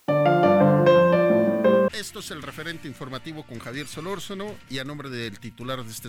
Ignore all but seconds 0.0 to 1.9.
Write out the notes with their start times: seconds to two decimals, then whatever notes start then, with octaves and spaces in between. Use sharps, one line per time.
0.08 D3 D5
0.25 F3 F5
0.43 G2 D5
0.60 D3 C5
0.78 F3
0.86 C5
0.95 F2
1.12 F3 D5
1.30 A2
1.47 A2
1.64 G3 C5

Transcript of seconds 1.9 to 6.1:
Esto es el referente informativo con Javier Solórzano y a nombre del titular de este